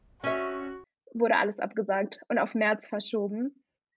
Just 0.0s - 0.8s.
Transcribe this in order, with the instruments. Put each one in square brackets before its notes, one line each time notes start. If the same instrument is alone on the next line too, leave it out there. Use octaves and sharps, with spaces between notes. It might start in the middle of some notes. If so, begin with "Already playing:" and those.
[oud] C#4 E5 [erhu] F#4